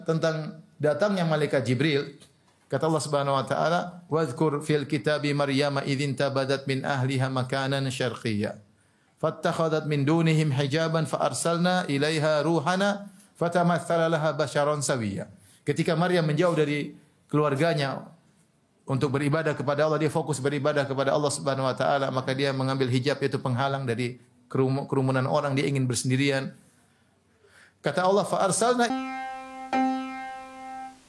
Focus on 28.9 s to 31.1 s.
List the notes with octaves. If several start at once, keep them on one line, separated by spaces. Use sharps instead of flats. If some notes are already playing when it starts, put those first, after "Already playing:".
Already playing: C4
C4